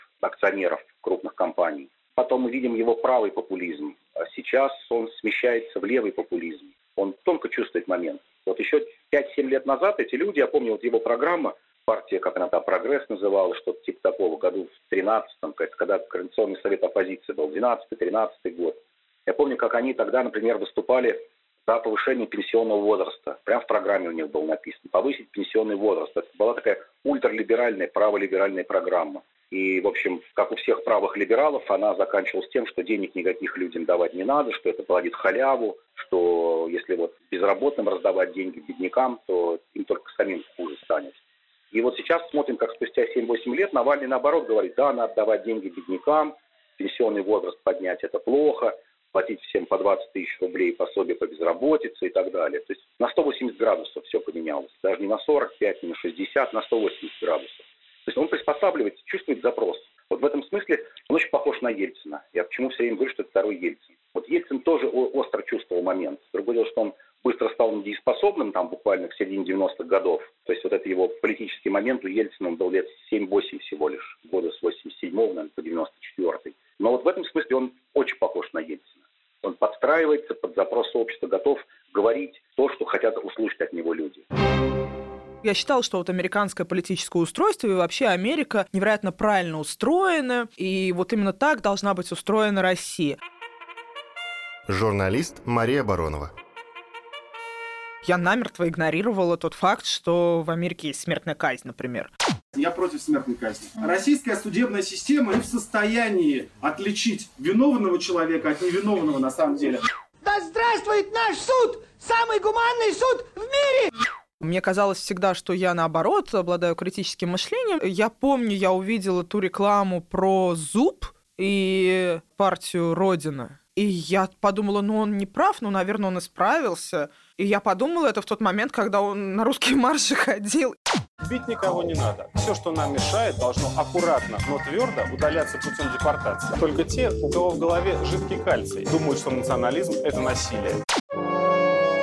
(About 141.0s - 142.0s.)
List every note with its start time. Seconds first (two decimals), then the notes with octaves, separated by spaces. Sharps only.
141.12 G2 D3 F3 C#5
141.69 G2 E3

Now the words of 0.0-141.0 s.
акционеров крупных компаний. Потом мы видим его правый популизм. А сейчас он смещается в левый популизм. Он тонко чувствует момент. Вот еще 5-7 лет назад эти люди, я помню, вот его программа, партия, как она там, «Прогресс» называла, что-то типа такого, году в 13-м, когда Координационный совет оппозиции был, 12-13 год. Я помню, как они тогда, например, выступали за повышение пенсионного возраста. Прямо в программе у них было написано. Повысить пенсионный возраст. Это была такая ультралиберальная, праволиберальная программа. И, в общем, как у всех правых либералов, она заканчивалась тем, что денег никаких людям давать не надо, что это плодит халяву, что если вот безработным раздавать деньги беднякам, то им только самим хуже станет. И вот сейчас смотрим, как спустя 7-8 лет Навальный наоборот говорит, да, надо давать деньги беднякам, пенсионный возраст поднять это плохо, платить всем по 20 тысяч рублей пособие по безработице и так далее. То есть на 180 градусов все поменялось. Даже не на 45, не на 60, на 180 градусов. То есть он приспосабливается, чувствует запрос. Вот в этом смысле он очень похож на Ельцина. Я почему все время говорю, что это второй Ельцин. Вот Ельцин тоже остро чувствовал момент. Другое дело, что он быстро стал недееспособным, там буквально к середине 90-х годов. То есть вот это его политический момент у Ельцина, он был лет 7-8 всего лишь, года с 87 наверное, по 94 Но вот в этом смысле он очень похож на Ельцина. Он подстраивается под запрос общества, готов говорить то, что хотят услышать от него люди. Я считала, что вот американское политическое устройство и вообще Америка невероятно правильно устроена, и вот именно так должна быть устроена Россия. Журналист Мария Баронова. Я намертво игнорировала тот факт, что в Америке есть смертная казнь, например. Я против смертной казни. Российская судебная система не в состоянии отличить виновного человека от невиновного на самом деле. Да здравствует наш суд! Самый гуманный суд в мире! Мне казалось всегда, что я наоборот обладаю критическим мышлением. Я помню, я увидела ту рекламу про зуб и партию Родина. И я подумала, ну он не прав, ну, наверное, он исправился. И я подумала это в тот момент, когда он на русские марши ходил. Бить никого не надо. Все, что нам мешает, должно аккуратно, но твердо удаляться путем депортации. Только те, у кого в голове жидкий кальций, думают, что национализм– это насилие.